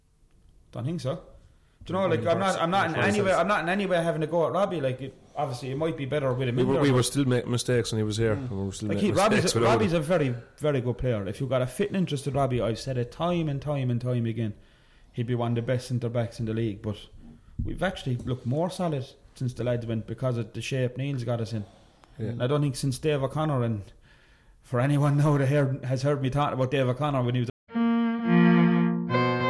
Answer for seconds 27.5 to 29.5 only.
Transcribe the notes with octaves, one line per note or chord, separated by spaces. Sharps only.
A#3
F3 A#3
B2 C5